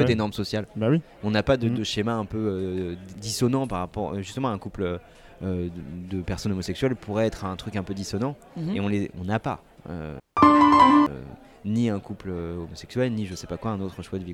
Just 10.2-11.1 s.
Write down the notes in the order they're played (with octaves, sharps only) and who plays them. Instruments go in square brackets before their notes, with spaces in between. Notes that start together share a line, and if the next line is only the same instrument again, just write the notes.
[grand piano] D6
[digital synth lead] D4 [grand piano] C6
[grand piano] B5
C6
[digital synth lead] C4 [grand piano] B5
[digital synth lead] D4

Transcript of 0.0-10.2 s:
des normes sociales. Bah oui. On n'a pas de, de schéma un peu euh, dissonant par rapport. Justement, un couple euh, de, de personnes homosexuelles pourrait être un truc un peu dissonant. Mhm. Et on les, on n'a pas